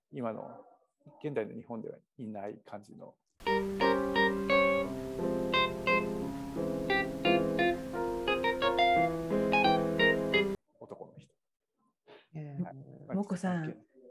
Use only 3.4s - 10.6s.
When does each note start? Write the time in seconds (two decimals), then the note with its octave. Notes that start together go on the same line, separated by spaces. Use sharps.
3.47 G3 A#4
3.81 C#4 G4 A#4 C5
4.15 G3 A#4
4.50 C#4 G4 C5 C#5
4.84 C3
5.19 F3 G#3 C4
5.53 C3 C5
5.87 F3 G#3 C4 C5
6.22 C#3
6.56 E3 G#3 C4
6.90 C#3 G4
7.25 E3 G#3 C4 F4
7.59 C4 F4
7.93 F4 A#4
8.27 C4 G#4
8.44 A#4
8.62 F4 A#4 C#5
8.79 F5
8.96 E3
9.30 G#3 C4
9.53 G#5
9.64 E3 G5
9.99 G#3 C4 A#4
10.33 G3 G#4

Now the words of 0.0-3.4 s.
今の現代の日本ではいない感じの